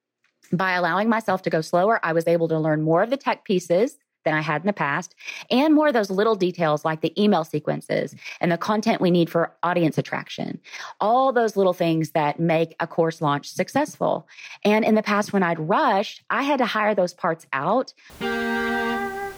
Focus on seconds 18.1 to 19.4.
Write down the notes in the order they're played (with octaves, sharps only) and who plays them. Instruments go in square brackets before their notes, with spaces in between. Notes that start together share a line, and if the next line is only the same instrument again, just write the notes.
[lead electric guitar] A#3 [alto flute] G4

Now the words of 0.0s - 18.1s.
By allowing myself to go slower, I was able to learn more of the tech pieces than I had in the past, and more of those little details like the email sequences and the content we need for audience attraction. All those little things that make a course launch successful. And in the past, when I'd rushed, I had to hire those parts out,